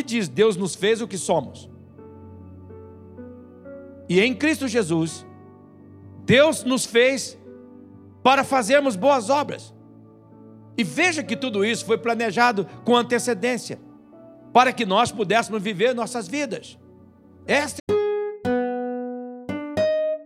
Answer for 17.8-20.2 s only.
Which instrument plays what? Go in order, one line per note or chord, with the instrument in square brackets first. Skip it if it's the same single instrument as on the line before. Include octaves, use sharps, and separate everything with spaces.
[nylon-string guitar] G#4
B3
D4
D#5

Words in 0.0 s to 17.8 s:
diz: Deus nos fez o que somos. E em Cristo Jesus, Deus nos fez para fazermos boas obras. E veja que tudo isso foi planejado com antecedência, para que nós pudéssemos viver nossas vidas. Esta